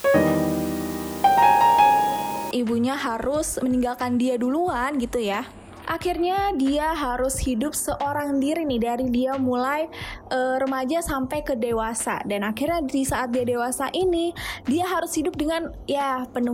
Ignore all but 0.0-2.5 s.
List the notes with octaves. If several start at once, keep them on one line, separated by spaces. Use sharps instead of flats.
C#5
E2 D#3 G3 D#5
G5
A#5
G#5
A#5
G#5